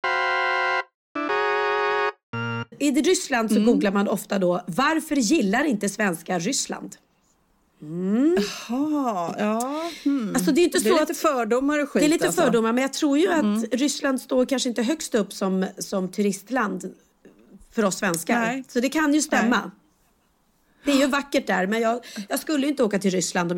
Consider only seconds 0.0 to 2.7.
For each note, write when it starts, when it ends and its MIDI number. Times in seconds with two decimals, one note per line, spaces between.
0.04 0.80 66
0.04 0.80 72
0.04 0.80 77
0.04 0.80 79
0.04 0.80 83
0.04 0.80 84
1.15 1.28 62
1.15 1.28 64
1.29 2.09 66
1.29 2.09 68
1.29 2.09 73
1.29 2.09 82
1.29 2.09 87
2.33 2.62 46
2.33 2.62 89